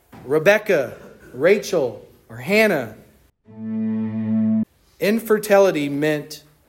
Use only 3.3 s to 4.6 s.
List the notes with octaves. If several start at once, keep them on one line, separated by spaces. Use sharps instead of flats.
A2 A3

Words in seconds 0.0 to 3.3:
Rebecca, Rachel, or Hannah,